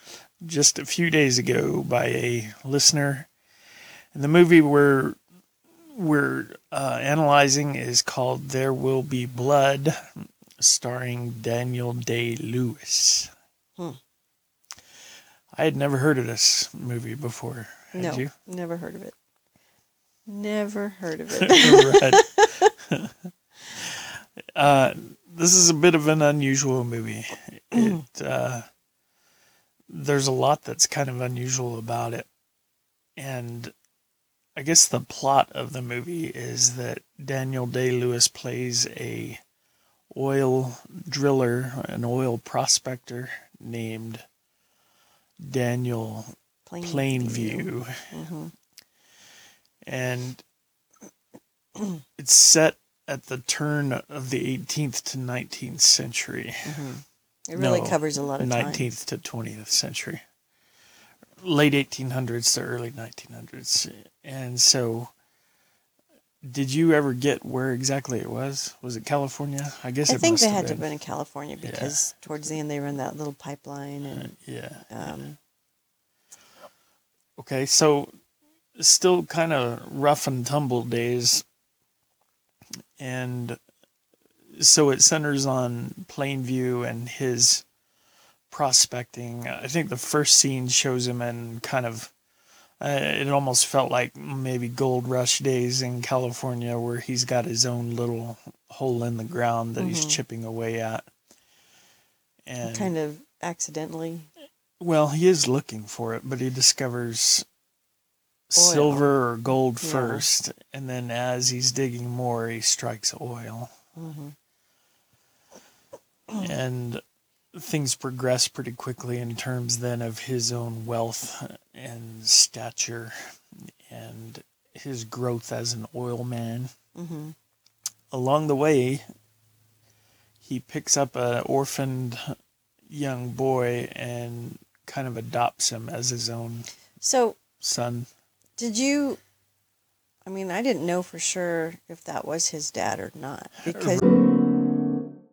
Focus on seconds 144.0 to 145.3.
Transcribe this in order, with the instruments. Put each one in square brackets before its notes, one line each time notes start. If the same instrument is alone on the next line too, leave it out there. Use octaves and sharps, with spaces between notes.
[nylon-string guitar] D3 F#3 A3 A#3 C4 B4